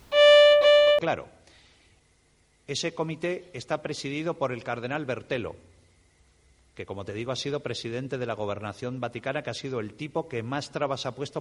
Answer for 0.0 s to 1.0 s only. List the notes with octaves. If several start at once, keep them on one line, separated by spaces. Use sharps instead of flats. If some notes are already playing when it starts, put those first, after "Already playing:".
D5
D5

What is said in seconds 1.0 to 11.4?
claro, ese comité está presidido por el cardenal Bertelo, que como te digo ha sido presidente de la gobernación vaticana, que ha sido el tipo que más trabas ha puesto